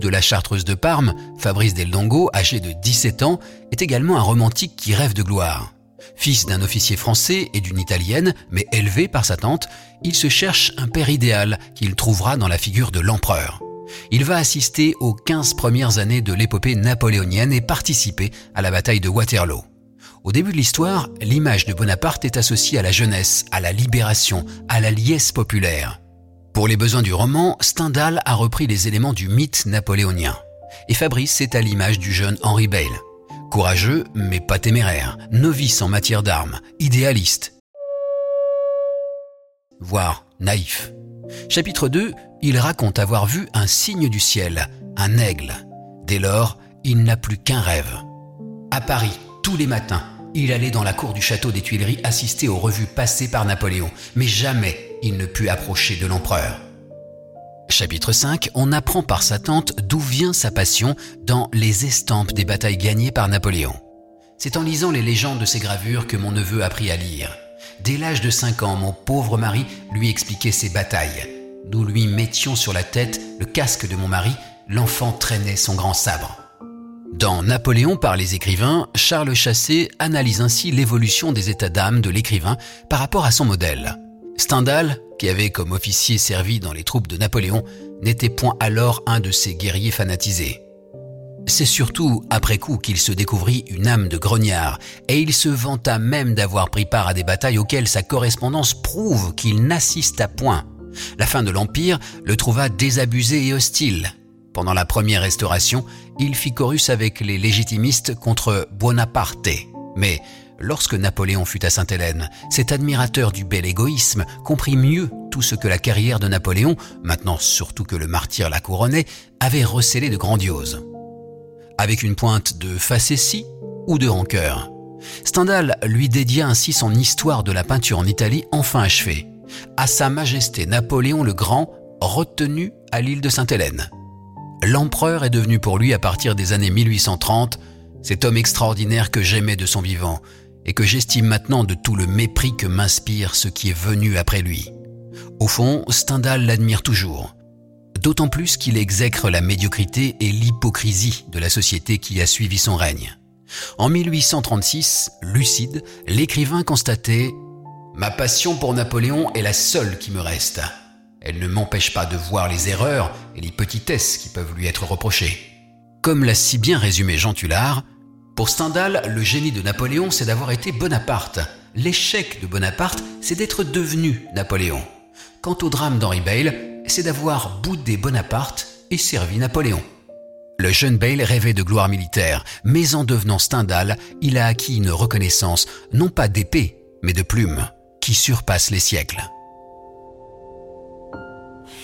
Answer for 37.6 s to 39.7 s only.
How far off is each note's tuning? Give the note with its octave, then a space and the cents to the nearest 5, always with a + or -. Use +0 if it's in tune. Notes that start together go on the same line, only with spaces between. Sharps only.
C#5 +30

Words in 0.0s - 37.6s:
de la Chartreuse de Parme, Fabrice Del Dongo, âgé de 17 ans, est également un romantique qui rêve de gloire. Fils d'un officier français et d'une italienne, mais élevé par sa tante, il se cherche un père idéal qu'il trouvera dans la figure de l'empereur. Il va assister aux 15 premières années de l'épopée napoléonienne et participer à la bataille de Waterloo. Au début de l'histoire, l'image de Bonaparte est associée à la jeunesse, à la libération, à la liesse populaire. Pour les besoins du roman, Stendhal a repris les éléments du mythe napoléonien. Et Fabrice est à l'image du jeune Henry Bale. Courageux, mais pas téméraire, novice en matière d'armes, idéaliste,